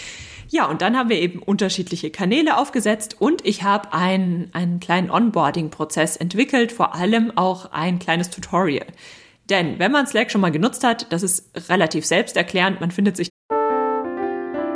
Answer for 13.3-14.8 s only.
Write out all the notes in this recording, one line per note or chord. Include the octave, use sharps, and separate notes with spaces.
D4 A4
C4
F4
G4
F4
D4
E4